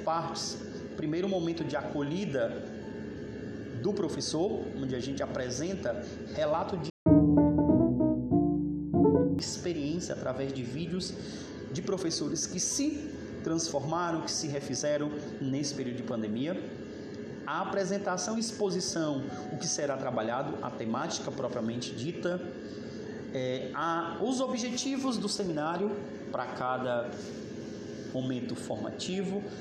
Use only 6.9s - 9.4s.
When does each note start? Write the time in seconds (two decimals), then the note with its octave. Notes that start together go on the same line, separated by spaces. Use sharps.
7.06 E1 D2 D3 D#4
7.37 D4
7.58 D4
7.69 C2 B2 D#4
7.79 E4
8.00 D#4
8.31 D2 D3 F3 F4
8.93 G1 F#2 D3 F3 F4
9.04 A4
9.15 B4